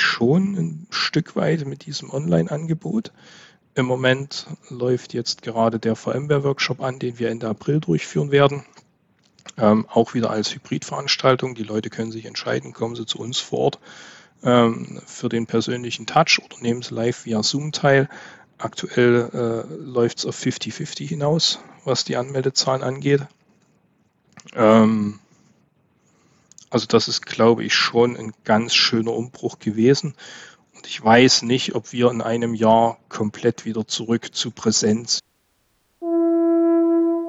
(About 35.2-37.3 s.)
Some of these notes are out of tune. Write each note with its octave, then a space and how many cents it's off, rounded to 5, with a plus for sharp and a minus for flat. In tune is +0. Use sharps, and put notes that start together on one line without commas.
E4 +25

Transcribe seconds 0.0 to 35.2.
schon ein Stück weit mit diesem Online-Angebot. Im Moment läuft jetzt gerade der VMware-Workshop an, den wir Ende April durchführen werden. Ähm, auch wieder als Hybridveranstaltung. Die Leute können sich entscheiden, kommen sie zu uns vor Ort ähm, für den persönlichen Touch oder nehmen sie live via Zoom teil. Aktuell äh, läuft es auf 50-50 hinaus, was die Anmeldezahlen angeht. Ähm, also das ist, glaube ich, schon ein ganz schöner Umbruch gewesen. Und ich weiß nicht, ob wir in einem Jahr komplett wieder zurück zu Präsenz